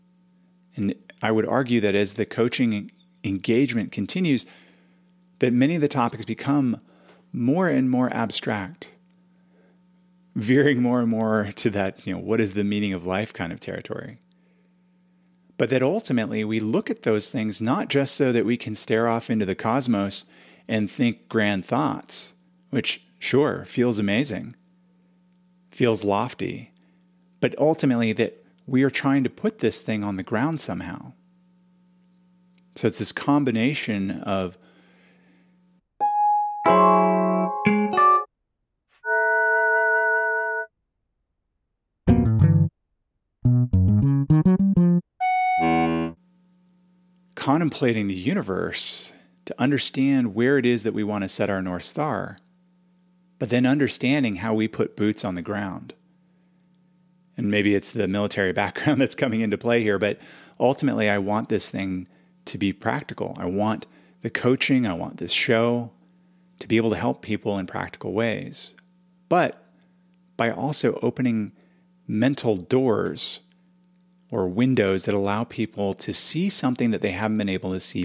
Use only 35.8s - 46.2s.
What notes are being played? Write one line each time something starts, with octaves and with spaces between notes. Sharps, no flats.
G#5
F#3 E4 G#4 C5 C#5
G#3
F#4 D5
A4 E5 A#5 F#6
D1 F2 B2 A#3
A2
G2 D3 E3
B2
F#2
G#2
C#3
D#3
F#3
G3
F3
F#5
E2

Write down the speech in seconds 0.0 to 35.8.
And I would argue that as the coaching engagement continues, that many of the topics become more and more abstract veering more and more to that, you know, what is the meaning of life kind of territory. But that ultimately we look at those things not just so that we can stare off into the cosmos and think grand thoughts, which Sure, feels amazing, feels lofty, but ultimately that we are trying to put this thing on the ground somehow. So it's this combination of